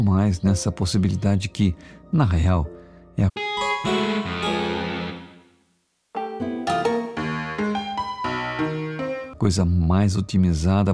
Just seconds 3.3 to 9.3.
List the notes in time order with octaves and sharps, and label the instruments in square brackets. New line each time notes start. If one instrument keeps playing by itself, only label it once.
[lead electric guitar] G#4
[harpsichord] C#5 B5
[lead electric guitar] G#3 A3 [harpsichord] E4 F#4
[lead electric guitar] F2
[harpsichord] C#2 G#4
[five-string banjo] A3 G4
[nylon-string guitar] B3 C4 E4
[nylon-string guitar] C3 E3 A3 [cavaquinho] F4 D#6 [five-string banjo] G4
[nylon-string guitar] A#3 [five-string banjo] A#4 [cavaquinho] C#6
[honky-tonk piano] D#2
G#3
G5
B5
B1
D#3
C4